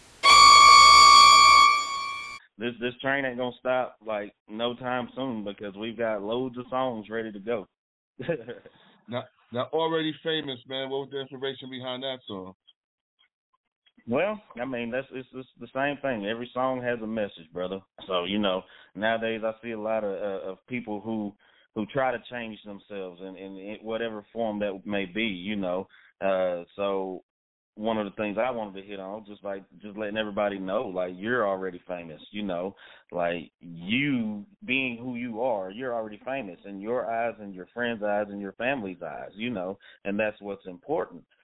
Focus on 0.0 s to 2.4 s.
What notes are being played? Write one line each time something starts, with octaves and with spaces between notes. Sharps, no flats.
C#6 D6